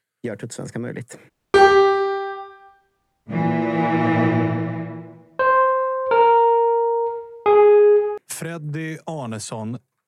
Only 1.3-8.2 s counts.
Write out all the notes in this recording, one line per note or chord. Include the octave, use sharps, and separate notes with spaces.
G4
A#2 E3
C5
A#4
G#4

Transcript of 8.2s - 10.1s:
Freddy Arnesson,